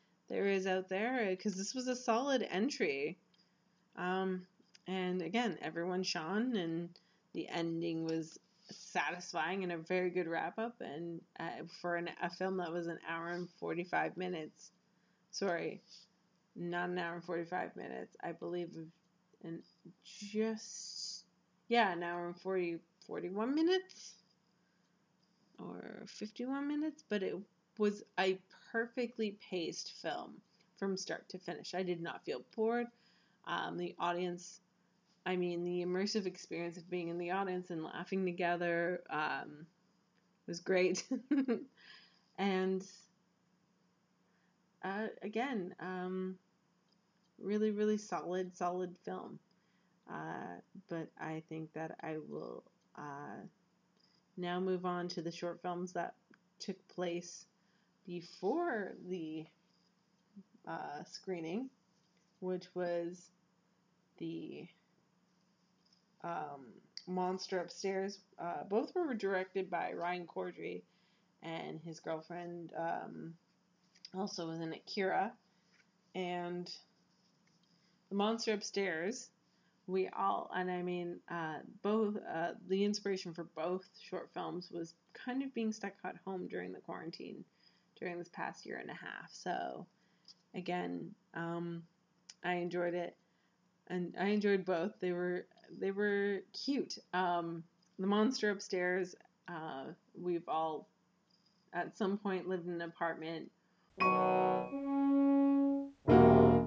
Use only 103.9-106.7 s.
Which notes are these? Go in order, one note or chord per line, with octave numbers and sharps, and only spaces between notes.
B2 D#3 F#3 C#6 D#7
C#4
E1 C3 A#3 F#4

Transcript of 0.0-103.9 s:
there is out there because this was a solid entry. Um, and again, everyone shone, and the ending was satisfying and a very good wrap up. And uh, for an, a film that was an hour and 45 minutes, sorry, not an hour and 45 minutes, I believe, and just, yeah, an hour and 40, 41 minutes or 51 minutes, but it was a perfectly paced film from start to finish. I did not feel bored. Um, the audience I mean, the immersive experience of being in the audience and laughing together um, was great. and uh, again, um, really, really solid, solid film. Uh, but I think that I will uh, now move on to the short films that took place before the uh, screening, which was the um, Monster Upstairs. Uh, both were directed by Ryan Cordry, and his girlfriend um, also was in it, Kira. And The Monster Upstairs, we all, and I mean, uh, both, uh, the inspiration for both short films was kind of being stuck at home during the quarantine during this past year and a half. So, again, um, I enjoyed it, and I enjoyed both. They were they were cute. Um, the monster upstairs. Uh, we've all at some point lived in an apartment